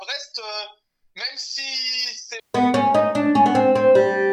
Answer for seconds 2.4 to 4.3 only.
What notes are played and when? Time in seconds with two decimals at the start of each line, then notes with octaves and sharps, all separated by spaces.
2.54 B3
2.74 C#4
2.94 D#4
3.15 D4
3.35 C#4
3.46 B3
3.55 C4
3.75 C4
3.95 G3